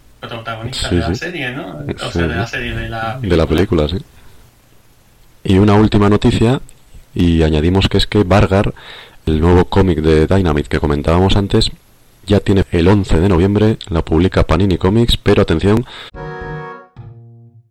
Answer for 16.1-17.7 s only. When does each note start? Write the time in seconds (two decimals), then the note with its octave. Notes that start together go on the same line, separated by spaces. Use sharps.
16.14 D#3 F#3 B3 F#4 A#4 C#5
16.41 D#3
16.96 A#2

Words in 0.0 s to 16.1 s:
protagonistas de la serie, ¿no? O sea, de la serie, de la película. De la película, sí. Y una última noticia, y añadimos que es que Vargar el nuevo cómic de Dynamite que comentábamos antes ya tiene el 11 de noviembre, la publica Panini Comics, pero atención